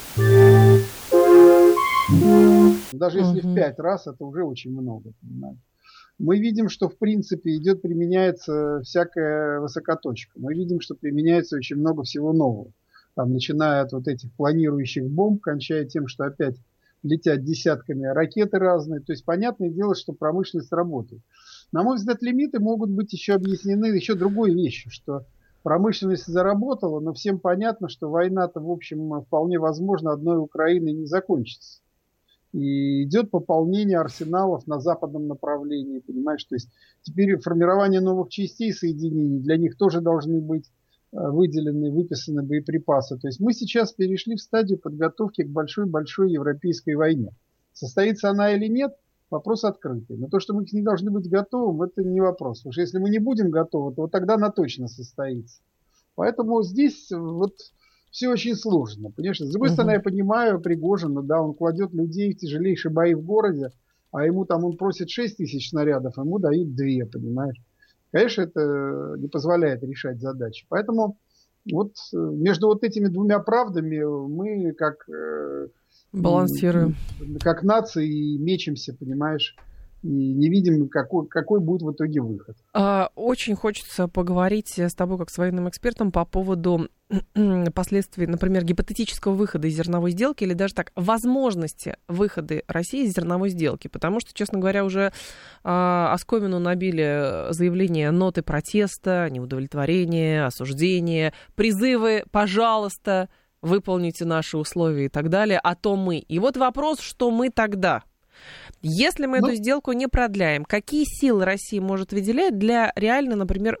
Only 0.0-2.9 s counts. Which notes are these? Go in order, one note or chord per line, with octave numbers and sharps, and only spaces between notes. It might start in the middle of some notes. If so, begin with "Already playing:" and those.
A2 G4 A6
F4 G#4 C5
C6 C#6
G2 C#3 E3
G#3 F4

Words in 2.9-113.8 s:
Но даже если угу. в пять раз, это уже очень много. Понимаете? Мы видим, что в принципе идет, применяется всякая высокоточка. Мы видим, что применяется очень много всего нового. Там, начиная от вот этих планирующих бомб, кончая тем, что опять летят десятками ракеты разные. То есть, понятное дело, что промышленность работает. На мой взгляд, лимиты могут быть еще объяснены еще другой вещью, что Промышленность заработала, но всем понятно, что война-то, в общем, вполне возможно одной Украиной не закончится. И идет пополнение арсеналов на западном направлении, понимаешь? То есть теперь формирование новых частей соединений, для них тоже должны быть э, выделены, выписаны боеприпасы. То есть мы сейчас перешли в стадию подготовки к большой-большой европейской войне. Состоится она или нет– вопрос открытый. Но то, что мы к ней должны быть готовым, это не вопрос. Потому что если мы не будем готовы, то вот тогда она точно состоится. Поэтому здесь вот все очень сложно. Понимаешь? С другой стороны, я понимаю Пригожина, да, он кладет людей в тяжелейшие бои в городе, а ему там он просит 6 тысяч снарядов, а ему дают 2, понимаешь? Конечно, это не позволяет решать задачи. Поэтому вот э, между вот этими двумя правдами мы как... Э, Балансируем. Как нации мечемся, понимаешь? и не видим, какой, какой будет в итоге выход. А, очень хочется поговорить с тобой, как с военным экспертом, по поводу последствий, например, гипотетического выхода из зерновой сделки или даже так, возможности выхода России из зерновой сделки. Потому что, честно говоря, уже а, оскомину набили заявления, ноты протеста, неудовлетворения, осуждения, призывы, пожалуйста, выполните наши условия и так далее, а то мы. И вот вопрос, что мы тогда– если мы ну, эту сделку не продляем, какие силы Россия может выделять для реально, например,